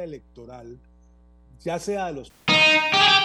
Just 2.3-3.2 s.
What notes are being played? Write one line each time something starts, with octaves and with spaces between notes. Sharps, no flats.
D#4
G4
G#4
G4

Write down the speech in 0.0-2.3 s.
electoral ya sea de los